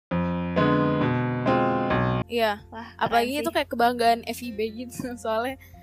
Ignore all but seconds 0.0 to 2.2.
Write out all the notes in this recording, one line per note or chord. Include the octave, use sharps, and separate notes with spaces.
F2
D3 G#3 B3
B2
G#3 C4 F4
B1